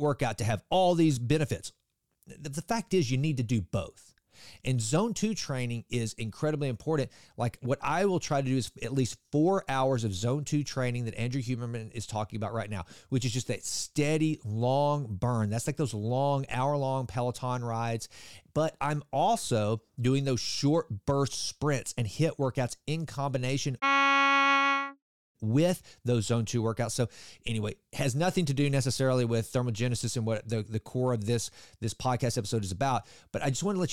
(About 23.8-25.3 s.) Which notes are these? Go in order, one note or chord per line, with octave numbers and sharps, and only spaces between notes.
C#4